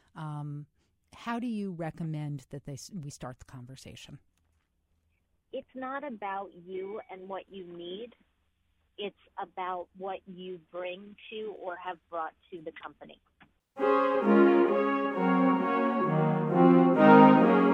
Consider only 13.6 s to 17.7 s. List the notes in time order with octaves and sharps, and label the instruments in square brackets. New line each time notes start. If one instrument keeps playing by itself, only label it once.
[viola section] C#4 G#4 C5
G#3 C#4 F4 A#4
C#4 G#4 C#5
F#3 C4 F#4 A#4 C#5
A#3 C#4 F#4 C#5
D#3 F#3 A#3
F3 C4 F#4
D#3 G#3 C4 D#4 A#4
F#3 A#3 C#4 G#4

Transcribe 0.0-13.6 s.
um, how do you recommend that they we start the conversation? it's not about you and what you need. It's about what you bring to or have brought to the company.